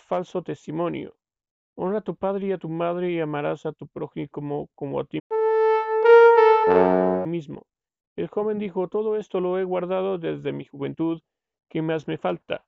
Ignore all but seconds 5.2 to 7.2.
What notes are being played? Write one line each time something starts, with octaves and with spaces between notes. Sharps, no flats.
A4
A#4
A4
F#2